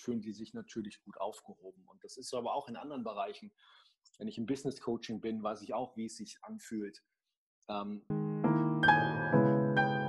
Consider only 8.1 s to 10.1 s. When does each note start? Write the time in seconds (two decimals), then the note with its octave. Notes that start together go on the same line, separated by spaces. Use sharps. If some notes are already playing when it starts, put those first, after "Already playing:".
Already playing: D#3 G#3
8.44 D#3 A#3 E4
8.83 G6
8.88 G#5 G#6
9.32 C#3 G#3 B3 E4
9.77 G5 G6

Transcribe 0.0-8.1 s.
fühlen die sich natürlich gut aufgehoben. Und das ist aber auch in anderen Bereichen. Wenn ich im Business Coaching bin, weiß ich auch, wie es sich anfühlt, ähm,